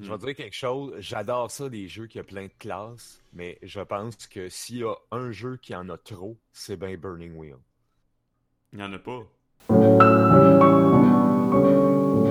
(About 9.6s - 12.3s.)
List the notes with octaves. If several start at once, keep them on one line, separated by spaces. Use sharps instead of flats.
A2 F#3 C#4
E6
E3 G3 C#4
C#6
B2 G3 B3 D4
D3 G3 C#4 C#6
A2 F#3 C#4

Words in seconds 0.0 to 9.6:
Je vais dire quelque chose. J'adore ça, des jeux qui ont plein de classes, mais je pense que s'il y a un jeu qui en a trop, c'est bien Burning Wheel. Il n'y en a pas.